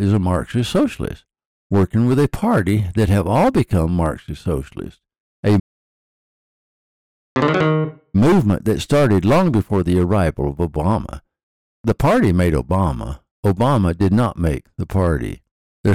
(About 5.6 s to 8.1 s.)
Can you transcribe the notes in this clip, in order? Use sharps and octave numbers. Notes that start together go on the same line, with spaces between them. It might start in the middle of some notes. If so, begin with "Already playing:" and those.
C3
D3
D#3
F#3
D#3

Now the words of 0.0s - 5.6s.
is a Marxist socialist, working with a party that have all become Marxist socialists, a